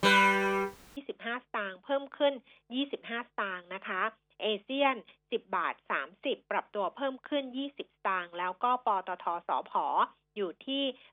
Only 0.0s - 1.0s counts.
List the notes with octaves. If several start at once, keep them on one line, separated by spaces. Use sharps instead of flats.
G3 B4